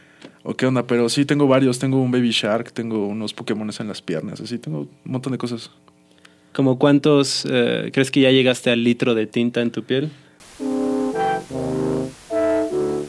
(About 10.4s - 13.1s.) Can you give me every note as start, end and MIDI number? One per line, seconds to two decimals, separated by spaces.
10.60 11.08 60
10.60 11.08 62
10.60 11.08 68
11.13 11.38 30
11.13 11.38 52
11.13 11.38 69
11.13 11.38 79
11.51 12.04 39
11.51 12.04 48
12.31 12.64 63
12.31 12.64 69
12.31 12.64 76
12.70 13.00 38
12.70 13.00 57
12.70 13.00 63
12.70 13.00 64
12.70 13.00 66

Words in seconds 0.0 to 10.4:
o qué onda, pero sí tengo varios. Tengo un Baby Shark, tengo unos Pokémones en las piernas, así, tengo un montón de cosas. ¿Como cuántos eh, crees que ya llegaste al litro de tinta en tu piel?